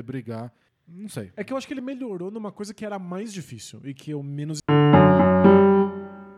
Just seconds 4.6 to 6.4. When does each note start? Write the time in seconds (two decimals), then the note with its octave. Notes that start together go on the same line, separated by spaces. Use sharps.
4.68 D3
4.93 F#2
5.19 F#2
5.44 G3